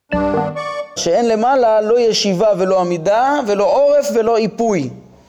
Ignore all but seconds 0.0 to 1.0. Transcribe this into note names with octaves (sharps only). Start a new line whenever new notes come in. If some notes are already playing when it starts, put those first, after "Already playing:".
B1 G2 D4 D5 E7
D#3 B3
D5 C#6